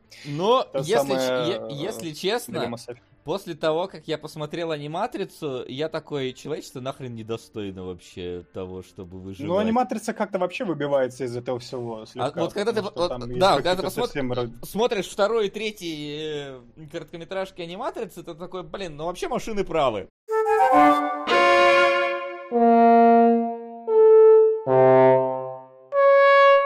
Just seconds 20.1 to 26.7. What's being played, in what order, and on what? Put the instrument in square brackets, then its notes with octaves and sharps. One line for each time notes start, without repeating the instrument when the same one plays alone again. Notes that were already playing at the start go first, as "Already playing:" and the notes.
[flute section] A4
A4 G#5
C5 G5 A#5
D4 D5 F#5 C6
D6
[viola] F4 C#5
[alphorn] A#3
A4
C3
[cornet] C#5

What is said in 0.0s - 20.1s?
Но, Та если, самая, э, е- если честно, Дилемма Софи. После того, как я посмотрел аниматрицу, я такой, человечество нахрен недостойно вообще того, чтобы выживать. Ну, аниматрица как-то вообще выбивается из этого всего. слегка, А вот когда ты- вот, да, когда ты посмотр- совсем Смотришь второй и третий э, короткометражки аниматрицы, ты такой, блин, ну вообще машины правы.